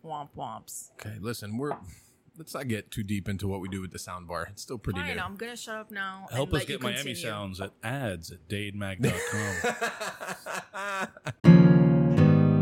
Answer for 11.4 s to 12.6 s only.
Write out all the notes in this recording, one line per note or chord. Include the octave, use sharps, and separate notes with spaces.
D#2 C#3 F3 A#3 C#4
G#2 D#3 G3 B3